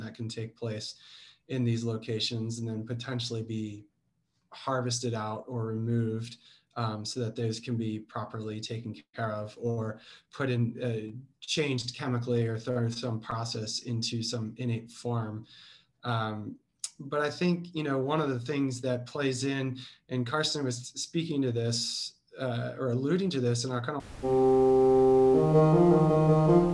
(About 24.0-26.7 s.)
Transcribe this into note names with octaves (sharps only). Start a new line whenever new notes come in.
C3
D#3
D#3
F3
D#3
D#3
D#3
F3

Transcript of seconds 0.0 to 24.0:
that can take place in these locations and then potentially be harvested out or removed um, so that those can be properly taken care of or put in uh, changed chemically or through some process into some innate form. Um, but I think you know one of the things that plays in, and Karsten was speaking to this uh, or alluding to this, and I kind of